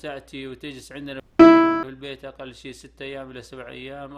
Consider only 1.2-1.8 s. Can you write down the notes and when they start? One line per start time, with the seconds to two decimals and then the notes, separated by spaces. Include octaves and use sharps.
1.39 E4